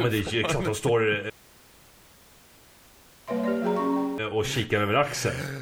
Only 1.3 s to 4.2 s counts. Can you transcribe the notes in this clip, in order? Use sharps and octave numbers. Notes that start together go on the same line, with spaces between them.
G3 A#3 B4 C#5 E5 C6
G4 B4 D5
F#3 F#4 G#4 G5 A#5
C#4 C#6
D5 G5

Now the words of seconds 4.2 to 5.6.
eh, och kikar över axeln.